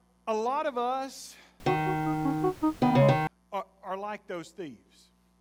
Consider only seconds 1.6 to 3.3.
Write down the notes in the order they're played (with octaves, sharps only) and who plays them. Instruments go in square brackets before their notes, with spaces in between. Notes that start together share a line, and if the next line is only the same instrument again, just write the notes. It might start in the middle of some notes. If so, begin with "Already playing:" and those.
[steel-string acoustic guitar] D#3 [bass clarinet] F#4
[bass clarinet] F#4
D#4
C#4
F#4
D#4
[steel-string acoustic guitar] D#3 [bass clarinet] B3
[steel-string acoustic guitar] C#3 [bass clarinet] B3
[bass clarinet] G#3
[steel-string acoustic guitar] D#3